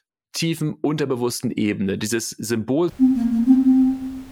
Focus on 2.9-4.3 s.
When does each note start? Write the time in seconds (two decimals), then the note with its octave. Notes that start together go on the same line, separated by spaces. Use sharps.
2.99 C4
3.15 A#3
3.31 A#3
3.46 C4
3.62 C4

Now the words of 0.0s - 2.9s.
tiefen unterbewussten Ebene. Dieses Symbol